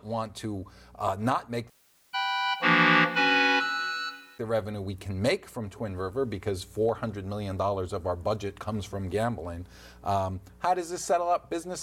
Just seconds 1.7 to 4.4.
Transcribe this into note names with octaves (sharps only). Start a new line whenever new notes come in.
G5 B5 F#6
E3 F3 A#3 D4 F#4
C#4 F#4 B4 G#5 B5
E6 F#6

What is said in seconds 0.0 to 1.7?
want to uh, not make